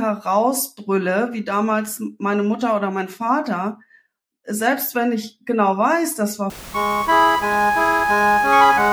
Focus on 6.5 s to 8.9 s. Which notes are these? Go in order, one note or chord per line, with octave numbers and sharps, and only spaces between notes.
G#3 C#6
E4 G#4 B5
G#3 G#5
E4 G#4
G#3
C#4 G#4
C#6
B5
G#5
G#3 F#5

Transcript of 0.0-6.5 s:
herausbrülle wie damals meine Mutter oder mein Vater, selbst wenn ich genau weiß, das war